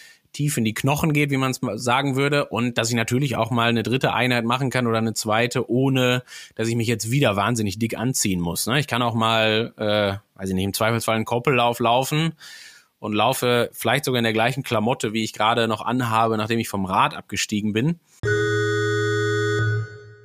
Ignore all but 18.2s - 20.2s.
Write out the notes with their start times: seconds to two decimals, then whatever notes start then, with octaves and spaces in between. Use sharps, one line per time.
18.23 A2 G#4 F#6